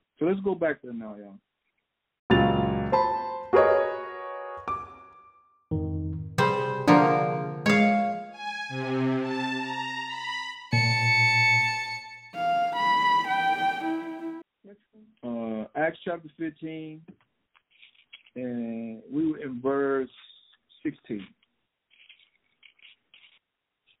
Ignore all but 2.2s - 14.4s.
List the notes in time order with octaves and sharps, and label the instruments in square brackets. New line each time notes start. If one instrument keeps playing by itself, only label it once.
[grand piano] C#2 A#2 F#3 A6 F7
C5 A5 B5
F#4 G#4 A#4 B4 C#5 D#5
D6
[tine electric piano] F2 G#2 D#3
[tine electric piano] C3 G#4 [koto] G3 C5
[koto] D3 F3 A#3 [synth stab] D4 A#4
[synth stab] G#3 [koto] C#5 F5
[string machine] G#5
C3
A5
A#5
B5
[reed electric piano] A#2 [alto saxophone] A5 [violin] C#7
[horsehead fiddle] F5
B5
G5
E4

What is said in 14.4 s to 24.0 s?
Uh, Acts chapter 15, and we were in verse 16.